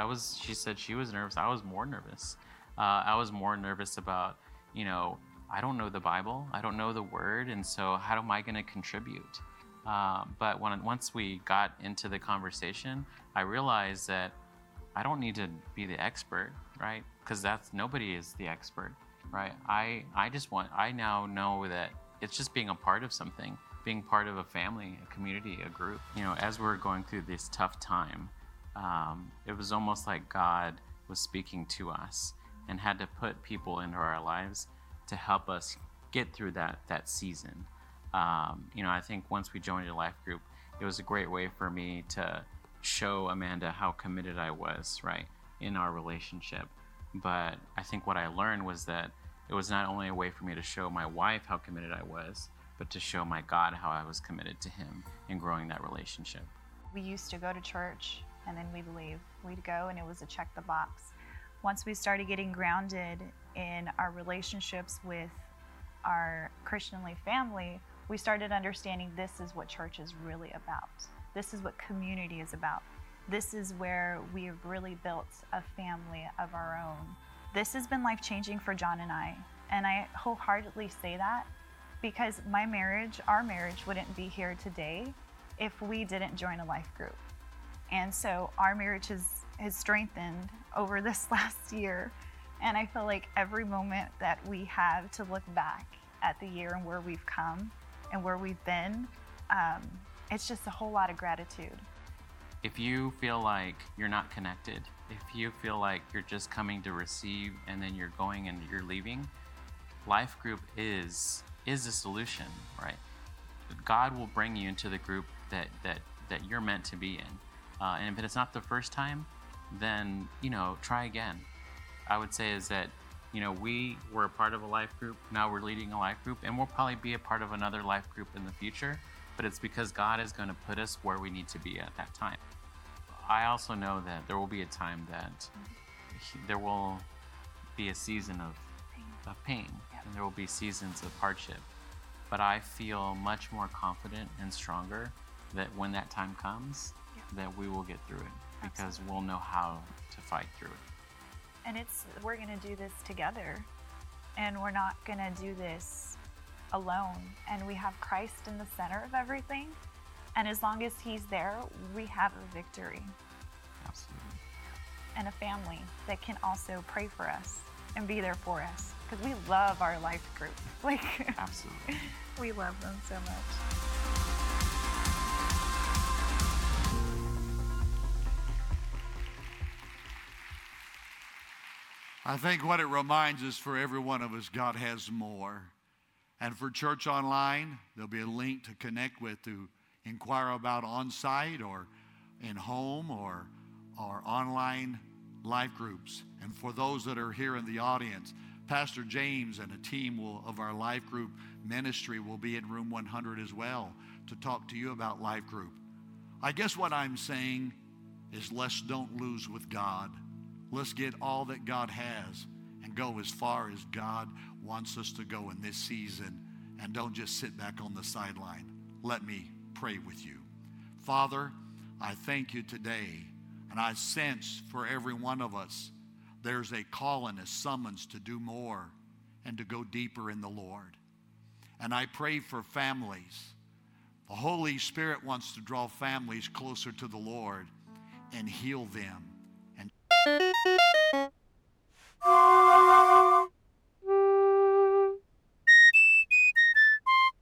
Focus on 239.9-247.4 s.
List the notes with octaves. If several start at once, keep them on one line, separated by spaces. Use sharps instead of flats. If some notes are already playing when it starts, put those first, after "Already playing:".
F5
D4
F#4
A#5
F#4
F5
D#5
C#4
F#4 F5 C6 D6
G4
A#6
E7
D#7
A#6
A6
C6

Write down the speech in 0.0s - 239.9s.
was, she said she was nervous. I was more nervous. Uh, I was more nervous about, you know, I don't know the Bible, I don't know the Word, and so how am I going to contribute? Uh, but when once we got into the conversation, I realized that I don't need to be the expert, right? Because that's nobody is the expert, right? I I just want I now know that it's just being a part of something being part of a family, a community, a group. You know, as we are going through this tough time, um, it was almost like God was speaking to us and had to put people into our lives to help us get through that that season. Um, you know, I think once we joined a life group, it was a great way for me to show Amanda how committed I was, right, in our relationship. But I think what I learned was that it was not only a way for me to show my wife how committed I was, but to show my God how I was committed to Him in growing that relationship. We used to go to church and then we'd leave. We'd go and it was a check the box. Once we started getting grounded in our relationships with our Christianly family, we started understanding this is what church is really about. This is what community is about. This is where we have really built a family of our own. This has been life changing for John and I. And I wholeheartedly say that because my marriage, our marriage, wouldn't be here today if we didn't join a life group. And so our marriage has, has strengthened over this last year. And I feel like every moment that we have to look back at the year and where we've come and where we've been, um, it's just a whole lot of gratitude. If you feel like you're not connected, if you feel like you're just coming to receive and then you're going and you're leaving, life group is is a solution, right? God will bring you into the group that that that you're meant to be in. Uh, and if it's not the first time, then you know try again. I would say is that you know we were a part of a life group. Now we're leading a life group, and we'll probably be a part of another life group in the future. But it's because God is going to put us where we need to be at that time. I also know that there will be a time that he, there will be a season of of pain, and there will be seasons of hardship. But I feel much more confident and stronger that when that time comes, that we will get through it because Absolutely. we'll know how to fight through it. And it's we're going to do this together, and we're not going to do this alone. And we have Christ in the center of everything. And as long as He's there, we have a victory. Absolutely. And a family that can also pray for us and be there for us because we love our life group. Like, absolutely, we love them so much. I think what it reminds us for every one of us, God has more. And for Church Online, there'll be a link to connect with to inquire about on site or in home or, or online life groups. And for those that are here in the audience, Pastor James and a team will, of our life group ministry will be in room 100 as well to talk to you about life group. I guess what I'm saying is let's don't lose with God. Let's get all that God has and go as far as God wants us to go in this season and don't just sit back on the sideline. Let me pray with you. Father, I thank you today, and I sense for every one of us there's a call and a summons to do more and to go deeper in the Lord. And I pray for families. The Holy Spirit wants to draw families closer to the Lord and heal them and